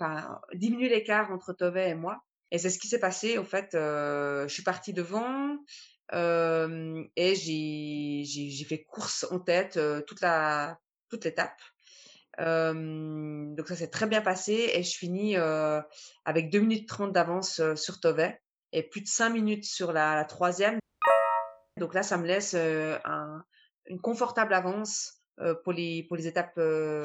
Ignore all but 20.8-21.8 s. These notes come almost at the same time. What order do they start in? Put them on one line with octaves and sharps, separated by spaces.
D#6 A#5 C#5 E5